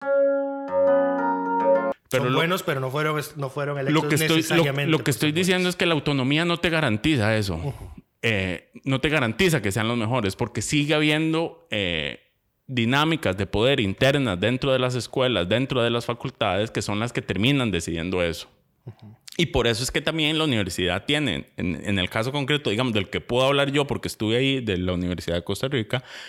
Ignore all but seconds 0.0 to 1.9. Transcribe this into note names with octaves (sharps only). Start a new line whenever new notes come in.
C#4
F#2
B3
A#4
A#4
A2
F4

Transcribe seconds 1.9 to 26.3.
Pero son buenos, pero no fueron, no fueron electos lo que estoy, necesariamente. Lo, que estoy diciendo es que la autonomía no te garantiza eso. Eh, no te garantiza que sean los mejores, porque sigue habiendo eh, dinámicas de poder internas dentro de las escuelas, dentro de las facultades, que son las que terminan decidiendo eso. Y por eso es que también la universidad tiene, en, el caso concreto, digamos, del que puedo hablar yo, porque estuve ahí, de la Universidad de Costa Rica,